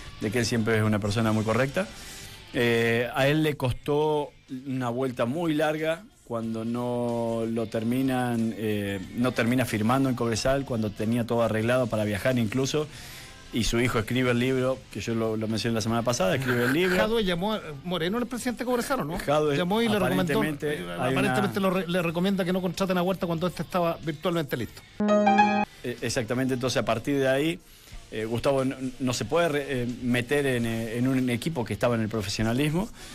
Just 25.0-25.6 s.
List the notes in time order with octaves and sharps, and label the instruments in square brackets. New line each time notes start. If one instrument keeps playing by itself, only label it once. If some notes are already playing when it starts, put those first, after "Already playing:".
Already playing: [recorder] G#3
[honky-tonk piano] D#5
G5
G#5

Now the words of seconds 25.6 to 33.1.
Eh, Exactamente, entonces a partir de ahí, eh, Gustavo no, no se puede eh, meter en, eh, en un equipo que estaba en el profesionalismo